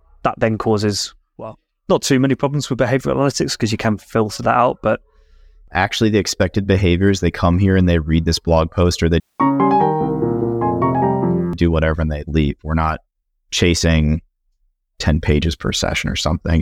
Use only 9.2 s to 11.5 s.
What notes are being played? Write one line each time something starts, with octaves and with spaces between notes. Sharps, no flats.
C#3 A#5 C#6
G3 G#5 C6
G#5
D#3 G5 A#5
C2
A#2
A#2
F1 G#5 C6
C3 A#5 C#6
G#5
G3 G5 A#5
F2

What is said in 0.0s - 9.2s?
that then causes, well, not too many problems with behavioral analytics because you can filter that out. But Actually, the expected behaviors, they come here and they read this blog post or they